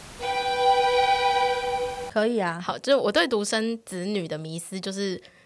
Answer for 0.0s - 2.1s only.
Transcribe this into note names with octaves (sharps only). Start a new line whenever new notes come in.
B4 G5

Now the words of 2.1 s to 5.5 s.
可以啊。好，就是我对独生子女的迷思，就是